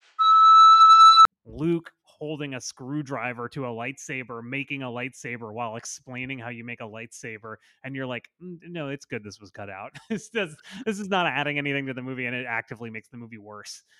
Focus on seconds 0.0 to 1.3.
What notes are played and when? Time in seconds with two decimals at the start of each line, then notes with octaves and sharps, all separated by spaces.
0.19 E6